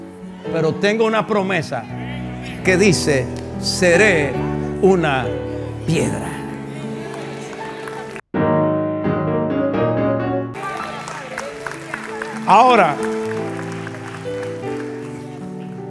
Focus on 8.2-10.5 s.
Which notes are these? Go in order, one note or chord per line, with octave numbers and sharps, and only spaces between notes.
G#2 D#3 F#3 A#3
G#2 D#3 F#3 G#3
A#3
G#3 C#4
A#2 F#3 A#3 D#4
G#3 C#4
C#4 F#4